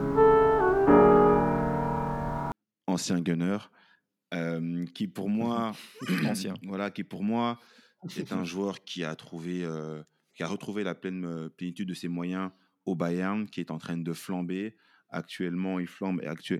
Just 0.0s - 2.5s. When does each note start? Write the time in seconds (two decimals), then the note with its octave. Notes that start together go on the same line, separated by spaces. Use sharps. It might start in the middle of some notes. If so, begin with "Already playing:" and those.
Already playing: C#2 C3 E3 G#3 C#4
0.17 A4
0.61 F#4
0.73 G4
0.87 D2 D3 F#3 A#3 D4 G#4